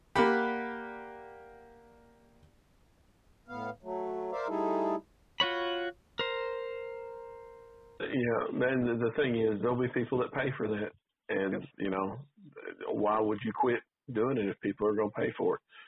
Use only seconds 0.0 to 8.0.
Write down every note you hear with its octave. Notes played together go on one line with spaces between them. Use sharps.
A#3 G4 D5 F#5 B5
A2 B3 F5
F#3 A3
A#4 C5 D5 E5 F5
G3 A3 D#4 E4 G#4 A4
F4 F#4 C#5 B5
A#4 C5